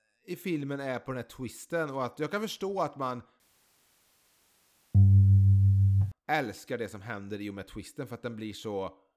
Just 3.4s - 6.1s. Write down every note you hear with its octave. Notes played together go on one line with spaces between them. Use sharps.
G2